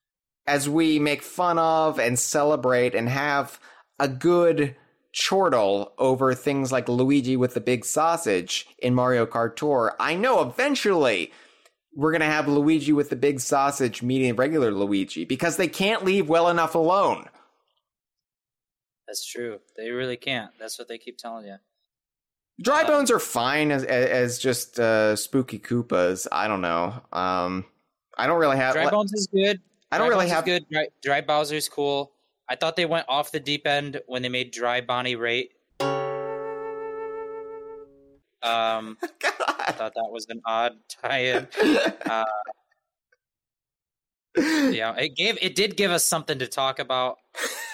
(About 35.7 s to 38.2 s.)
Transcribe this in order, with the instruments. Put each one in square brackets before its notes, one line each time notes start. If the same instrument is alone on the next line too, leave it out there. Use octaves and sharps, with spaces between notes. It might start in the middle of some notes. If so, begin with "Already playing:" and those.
[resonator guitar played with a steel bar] C#3 G4 C#5 [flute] A4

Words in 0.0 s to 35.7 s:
as we make fun of and celebrate and have a good chortle over things like Luigi with the big sausage in Mario Kart Tour, I know eventually we're going to have Luigi with the big sausage meeting regular Luigi because they can't leave well enough alone. That's true. They really can't. That's what they keep telling you. Dry Uh, bones are fine as as, as just uh, spooky Koopas. I don't know. Um, I don't really have. Dry Bones is good. I don't Dry really have. good. Dry, Dry Bowser's cool. I thought they went off the deep end when they made Dry Bonnie Raitt.